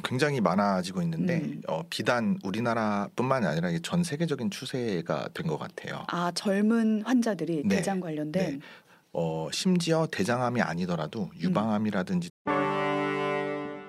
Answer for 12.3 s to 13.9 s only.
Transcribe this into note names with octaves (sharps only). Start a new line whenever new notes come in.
D3 G3 D4 C#5